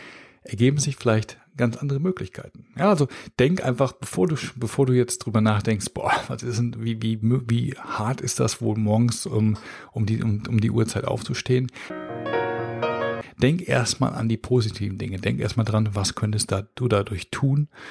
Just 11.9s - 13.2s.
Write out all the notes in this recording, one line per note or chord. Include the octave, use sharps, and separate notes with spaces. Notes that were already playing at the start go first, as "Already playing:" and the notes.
Already playing: F#3 D#4
A#2
C#5
A#2 F#4 A#4
A#2
A#2 A#4 D#5
C#5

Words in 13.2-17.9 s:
Denk erstmal an die positiven Dinge. Denk erstmal dran, was könntest da, du dadurch tun